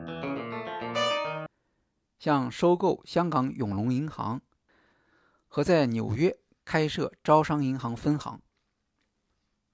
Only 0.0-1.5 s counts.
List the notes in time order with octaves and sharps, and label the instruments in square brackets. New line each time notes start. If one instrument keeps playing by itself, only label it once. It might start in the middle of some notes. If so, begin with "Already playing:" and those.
Already playing: [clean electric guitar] E2
E3
C#3
A#2
A3
F3
A#2
[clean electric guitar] B3 [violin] D5
[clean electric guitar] D#4
D#3